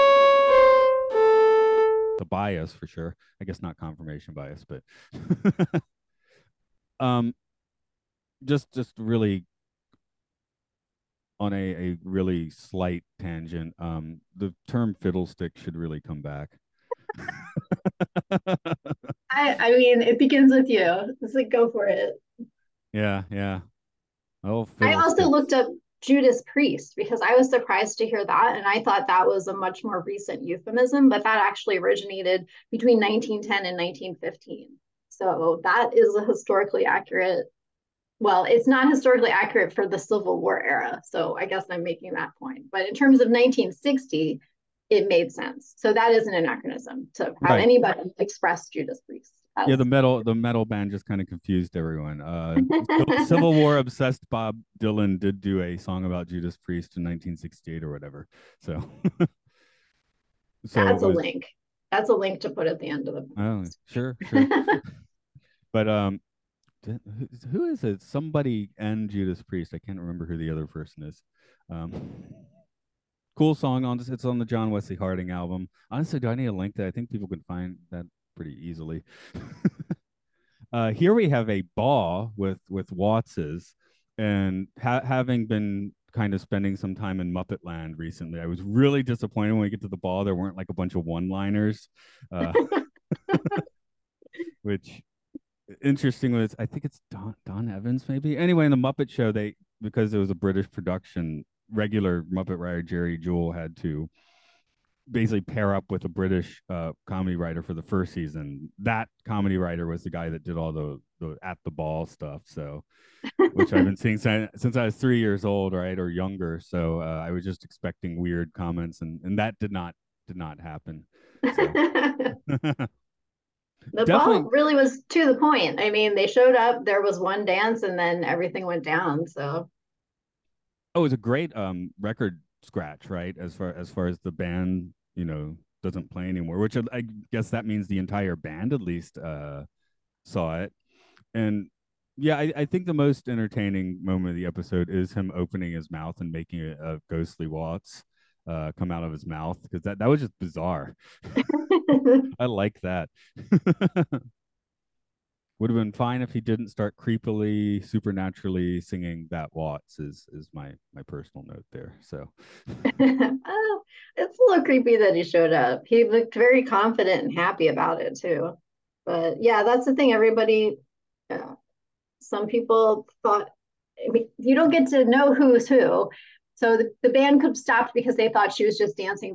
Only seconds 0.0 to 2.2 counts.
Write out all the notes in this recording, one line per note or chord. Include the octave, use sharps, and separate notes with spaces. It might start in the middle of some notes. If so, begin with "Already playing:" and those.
Already playing: C#5
C5
A4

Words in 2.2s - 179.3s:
a bias for sure. I guess not confirmation bias, but um, just just really on a a really slight tangent. Um, the term fiddlestick should really come back. I I mean, it begins with you. It's like go for it. Yeah, yeah. Oh, I also looked up Judas Priest because I was surprised to hear that, and I thought that was a much more recent euphemism, but that actually originated between 1910 and 1915. So that is a historically accurate. Well, it's not historically accurate for the Civil War era, so I guess I'm making that point. But in terms of 1960, it made sense. So that is an anachronism to have right. anybody express Judas Priest. yeah, the metal the metal band just kind of confused everyone. Uh, Civil War obsessed Bob Dylan did do a song about Judas Priest in 1968 or whatever. So, so that's was, a link. That's a link to put at the end of the. Oh, sure, sure. but um, who is it? Somebody and Judas Priest. I can't remember who the other person is. Um, cool song on this. It's on the John Wesley Harding album. Honestly, do I need a link that I think people can find that pretty easily. uh, here we have a ball with with waltzes, and ha- having been kind of spending some time in Muppet Land recently, I was really disappointed when we get to the ball. There weren't like a bunch of one liners, uh, which interesting was I think it's Don Don Evans maybe. Anyway, in the Muppet Show, they because it was a British production, regular Muppet writer Jerry Juhl had to basically pair up with a British uh, comedy writer for the first season. That comedy writer was the guy that did all the the at the ball stuff. So, which I've been seeing since, since I was three years old, right, or younger. So uh, I was just expecting weird comments, and and that did not did not happen. So. the Definitely. ball really was to the point. I mean, they showed up. There was one dance, and then everything went down. So. Oh, it was a great um, record scratch, right? As far as far as the band, you know, doesn't play anymore, which I guess that means the entire band at least uh, saw it. And yeah, I, I, think the most entertaining moment of the episode is him opening his mouth and making a, a ghostly waltz uh, come out of his mouth because that that was just bizarre. I like that. would have been fine if he didn't start creepily supernaturally singing that waltz is is my my personal note there so. Oh, it's a little creepy that he showed up. He looked very confident and happy about it too. But yeah that's the thing. Everybody uh, some people thought you don't get to know who's who. So the, the band could have stopped because they thought she was just dancing